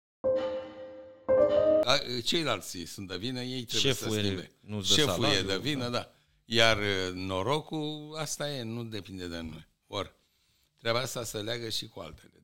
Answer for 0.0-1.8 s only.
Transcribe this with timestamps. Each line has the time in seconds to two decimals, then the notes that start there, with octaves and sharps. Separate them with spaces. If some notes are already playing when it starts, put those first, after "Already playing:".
0.24 C5
1.29 C5
1.37 D5
1.56 D#5